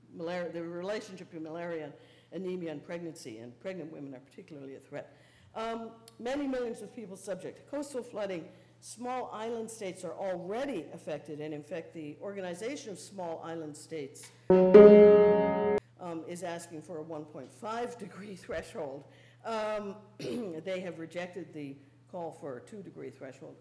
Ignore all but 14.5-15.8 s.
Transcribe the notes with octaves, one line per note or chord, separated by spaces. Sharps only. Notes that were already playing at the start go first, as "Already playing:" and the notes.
Already playing: F#3
G#3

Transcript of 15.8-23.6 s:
um, is asking for a 1.5 degree threshold. Um, they have rejected the call for a 2 degree threshold.